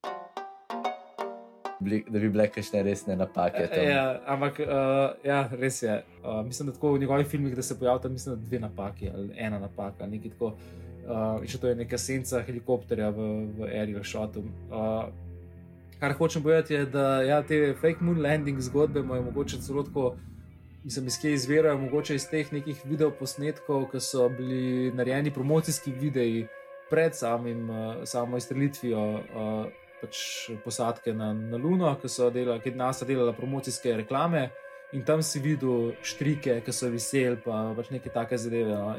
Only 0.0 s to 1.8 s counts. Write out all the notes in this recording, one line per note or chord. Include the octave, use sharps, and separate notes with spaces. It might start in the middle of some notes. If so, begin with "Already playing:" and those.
F3 G3 F#4
G4
F3 G3 A#3
C#5 D#5 F#5
G3 A#3
G4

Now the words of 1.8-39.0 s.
bili, da bi bile kakšne resne napake. tam. Ja, ampak uh, ja, res je. Uh, mislim, da tako v njegovih filmih, da se pojavlja, mislim, da dve napaki ali ena napaka. nekaj Tako, uh, še to je neka senca helikopterja v, v aerial shotu. Uh, kar hočem povedati, je, da ja, te fake moon landing zgodbe imajo mogoče celo tako. Mislim, iz kje izvirajo, mogoče iz teh nekih videoposnetkov, ki so bili narejeni promocijski videi pred samim, uh, samo izstrelitvijo uh, pač posadke na, na Luno, ki so delali, ki je NASA delala promocijske reklame. In tam si videl štrike, ki so viseli, pa pač neke take zadeve. No?